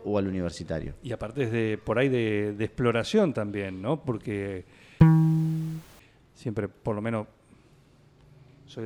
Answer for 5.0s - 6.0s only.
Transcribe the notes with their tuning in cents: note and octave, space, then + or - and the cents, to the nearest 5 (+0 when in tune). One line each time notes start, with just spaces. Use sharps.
D#3 +45